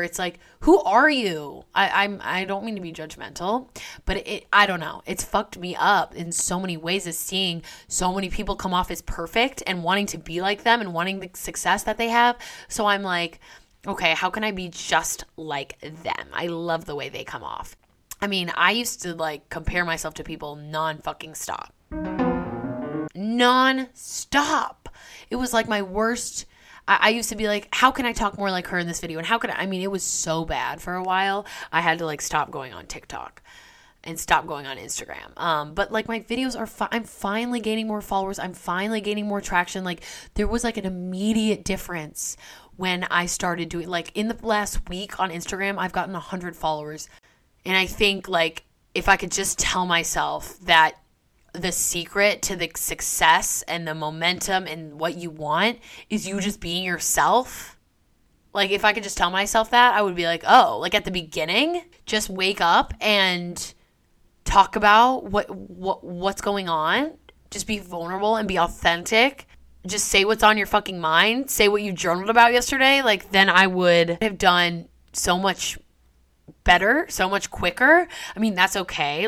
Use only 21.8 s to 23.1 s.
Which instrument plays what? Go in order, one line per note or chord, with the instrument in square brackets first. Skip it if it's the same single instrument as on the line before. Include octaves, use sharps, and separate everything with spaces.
[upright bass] F3 [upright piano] D#4
[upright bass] F#3
[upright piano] F3 [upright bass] B3
[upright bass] B3
[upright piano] A#2
B2
D3
D#3